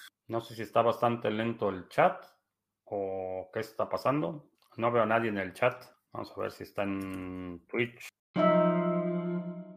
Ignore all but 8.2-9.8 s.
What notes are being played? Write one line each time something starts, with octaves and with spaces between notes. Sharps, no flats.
F3 F#3 D#4 E5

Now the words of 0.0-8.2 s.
no sé si está bastante lento el chat o qué está pasando. No veo a nadie en el chat. Vamos a ver si está en Twitch.